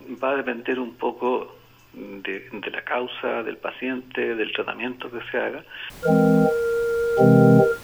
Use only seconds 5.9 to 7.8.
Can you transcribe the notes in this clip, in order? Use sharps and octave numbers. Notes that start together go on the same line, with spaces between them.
E3 G#3 C4 A#4
C3 E3 G#3 C4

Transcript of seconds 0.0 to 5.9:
va a depender un poco de, la causa del paciente, del tratamiento que se haga,